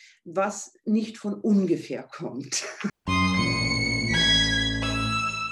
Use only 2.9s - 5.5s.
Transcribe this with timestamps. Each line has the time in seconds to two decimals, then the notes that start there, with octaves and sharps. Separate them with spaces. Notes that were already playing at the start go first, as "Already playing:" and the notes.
3.08 F#2 C6 D#6
3.37 A1 A#2 C#7
4.11 A1 G#6 B6
4.82 E6